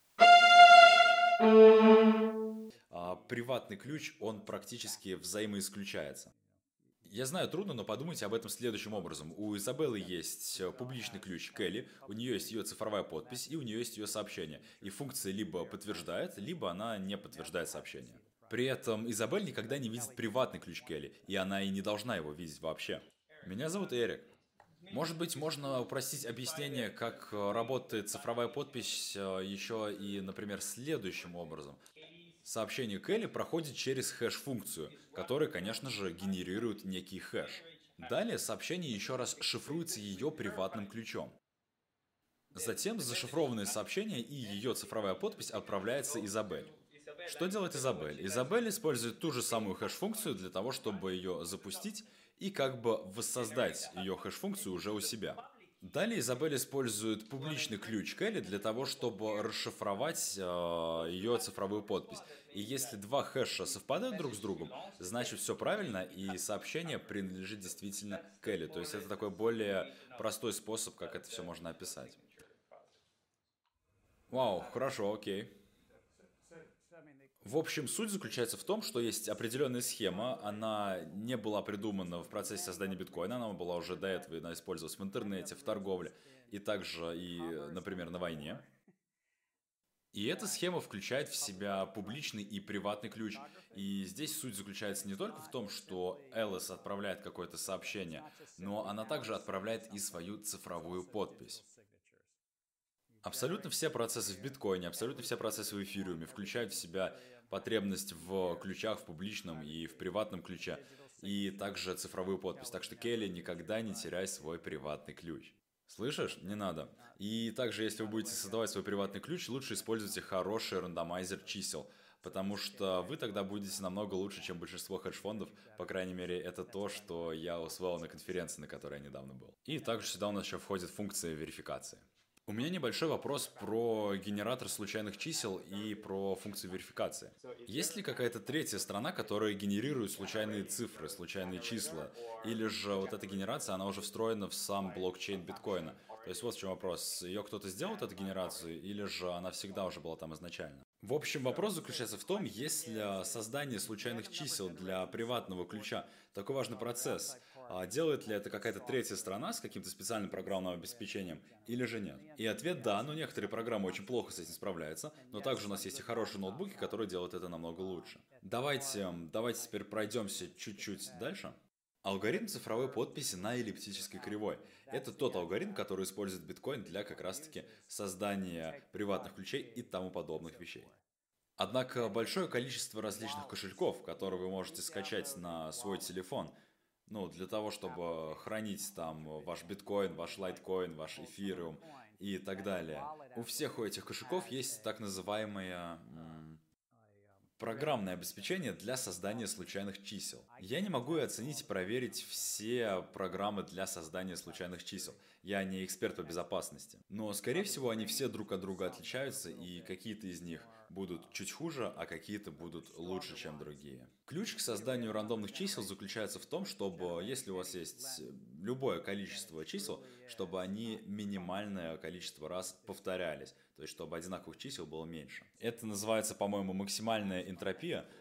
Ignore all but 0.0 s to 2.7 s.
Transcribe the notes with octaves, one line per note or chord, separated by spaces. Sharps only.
F5
A3